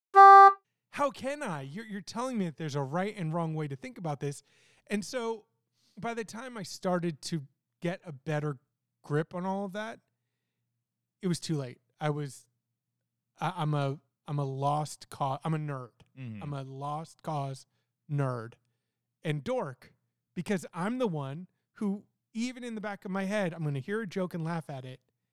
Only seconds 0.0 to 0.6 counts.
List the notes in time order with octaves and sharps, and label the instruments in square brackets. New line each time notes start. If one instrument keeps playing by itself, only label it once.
[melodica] G4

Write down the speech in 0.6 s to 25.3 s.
how can I? You're, you're telling me that there's a right and wrong way to think about this. And so by the time I started to get a better grip on all of that, it was too late. I was, I, I'm a, I'm a lost cause. I'm a nerd. Mhm. I'm a lost cause nerd and dork because I'm the one who, even in the back of my head, I'm going to hear a joke and laugh at it.